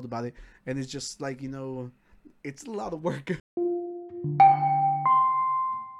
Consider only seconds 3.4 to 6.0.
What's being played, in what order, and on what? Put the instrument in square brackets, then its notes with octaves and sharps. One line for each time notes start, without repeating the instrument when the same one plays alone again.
[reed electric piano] F4
D3
[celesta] G5
[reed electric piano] C6